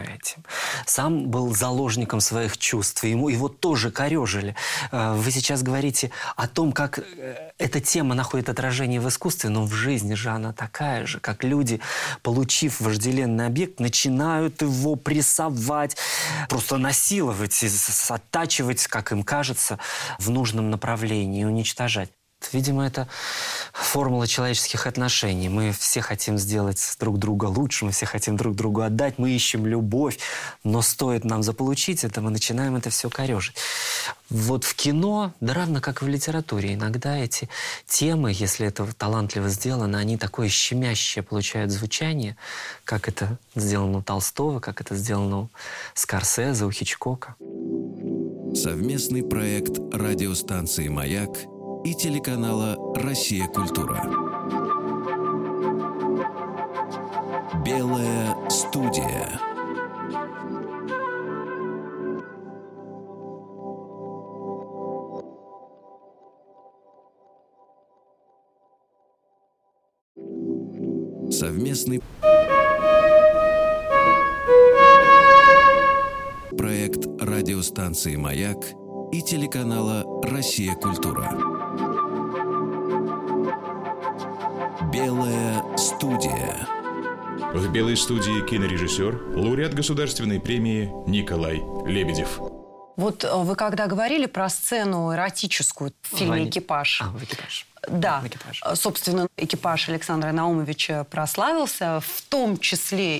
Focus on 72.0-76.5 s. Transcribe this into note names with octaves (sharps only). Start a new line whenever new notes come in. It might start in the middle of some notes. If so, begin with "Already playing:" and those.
D#5
C#5
D#5
D#5
C#5
B4
C#5
C#5